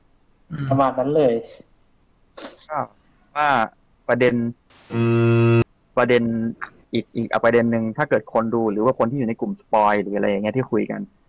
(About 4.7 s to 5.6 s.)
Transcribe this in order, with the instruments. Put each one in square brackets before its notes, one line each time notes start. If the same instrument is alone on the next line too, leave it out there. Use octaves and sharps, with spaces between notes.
[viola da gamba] A#2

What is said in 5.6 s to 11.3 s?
ประเด็นอีกอีกประเด็นหนึ่งถ้าเกิดคนดูหรือว่าคนที่อยู่ในกลุ่มสปอยหรืออะไรอย่างเงี้ยที่คุยกัน